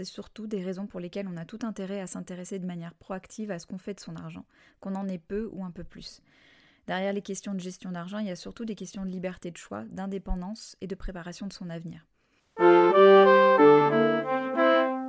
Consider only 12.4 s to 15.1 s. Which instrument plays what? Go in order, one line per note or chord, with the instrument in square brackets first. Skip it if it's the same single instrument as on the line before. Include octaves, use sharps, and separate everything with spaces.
[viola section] F3 F4 [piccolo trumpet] A4
[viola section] G3 G4 [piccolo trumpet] D5
[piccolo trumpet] C5
[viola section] D3 D4 [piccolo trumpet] A4
[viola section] A#3 [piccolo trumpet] E4
[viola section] C4
[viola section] C4 [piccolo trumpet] E4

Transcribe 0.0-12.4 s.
et surtout des raisons pour lesquelles on a tout intérêt à s'intéresser de manière proactive à ce qu'on fait de son argent, qu'on en ait peu ou un peu plus. Derrière les questions de gestion d'argent, il y a surtout des questions de liberté de choix, d'indépendance et de préparation de son avenir.